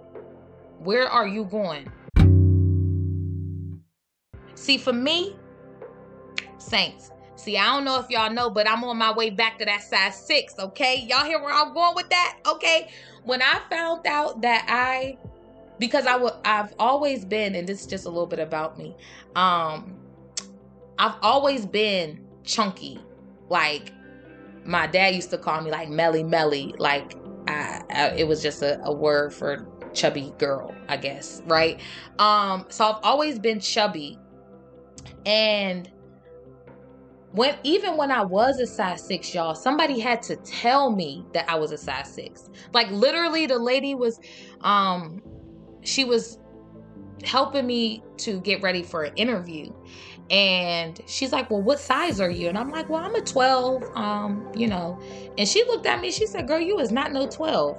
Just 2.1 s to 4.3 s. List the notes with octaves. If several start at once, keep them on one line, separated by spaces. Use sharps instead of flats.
F#2 D#3